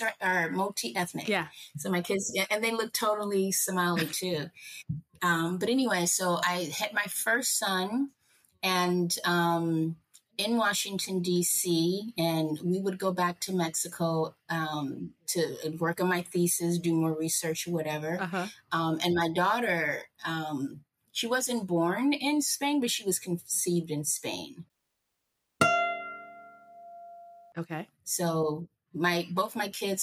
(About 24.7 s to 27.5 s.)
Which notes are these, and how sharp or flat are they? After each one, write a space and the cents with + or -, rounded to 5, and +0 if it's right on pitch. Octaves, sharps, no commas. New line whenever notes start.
F5 -20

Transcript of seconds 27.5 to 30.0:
Okay. So my both my kids